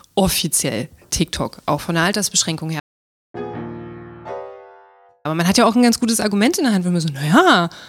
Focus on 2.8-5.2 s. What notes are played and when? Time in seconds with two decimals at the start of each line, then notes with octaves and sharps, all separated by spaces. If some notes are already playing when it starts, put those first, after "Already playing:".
3.34 D#1 F3 B3 G#4 G#5
3.53 A#1 D#2 F3
4.25 G4 B4 C#5 D#5 F5 A5